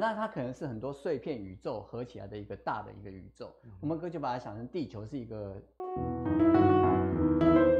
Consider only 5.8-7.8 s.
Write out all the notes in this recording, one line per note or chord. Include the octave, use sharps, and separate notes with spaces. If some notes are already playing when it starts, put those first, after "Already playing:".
Already playing: F#4
E2 B2
F#2 E3 D#4
E4
G2 D#3 F#4
F#4
F#2 E3
E2 D#3
E2 D#3 E4
C5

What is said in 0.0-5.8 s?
那它可能是很多碎片宇宙合起来的一个大的一个宇宙。嗯、我们可以就把它想成地球是一个。